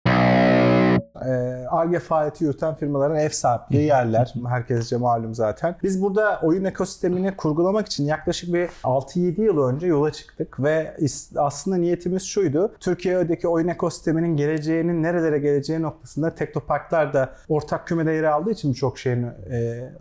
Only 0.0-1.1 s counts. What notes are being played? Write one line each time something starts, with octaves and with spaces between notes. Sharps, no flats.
B1